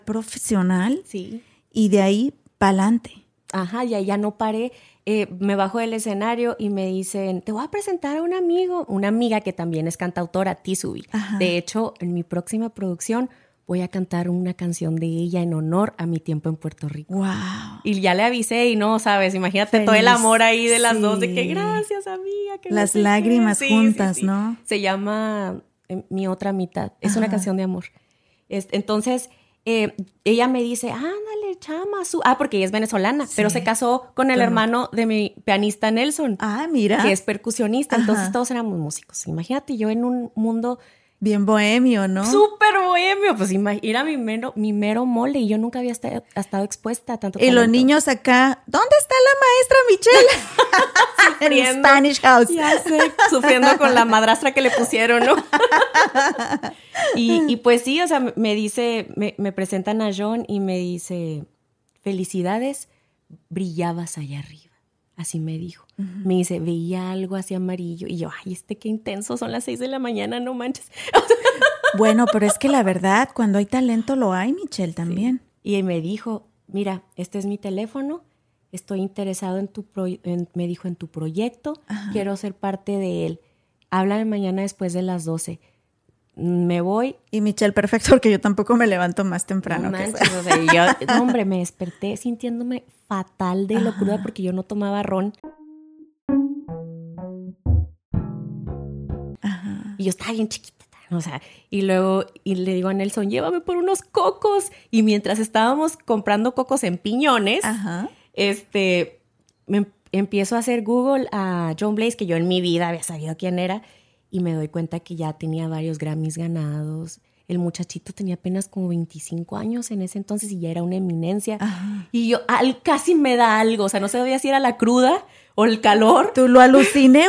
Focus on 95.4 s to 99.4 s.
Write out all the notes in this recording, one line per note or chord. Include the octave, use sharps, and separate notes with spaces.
D#4
C#4 D4
E3
F#3
E2 G#2
B2 D3 E3 G#3
C#2
C#2